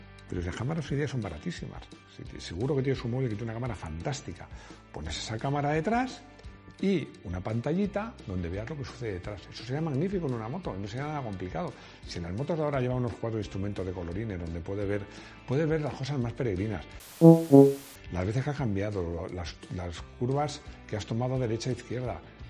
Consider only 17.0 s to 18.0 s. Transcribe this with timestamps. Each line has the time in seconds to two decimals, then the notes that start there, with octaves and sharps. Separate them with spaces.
17.22 E3
17.52 C#3